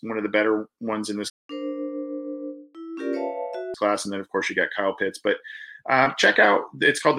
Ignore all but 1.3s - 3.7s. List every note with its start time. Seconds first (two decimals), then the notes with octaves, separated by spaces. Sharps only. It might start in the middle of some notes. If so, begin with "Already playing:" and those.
1.49 D4 A#4 C5
2.75 E4
2.97 C#4 F4 G4 A#4 D5
3.13 B4 C#5 E5 F5 A5
3.53 F#4 E5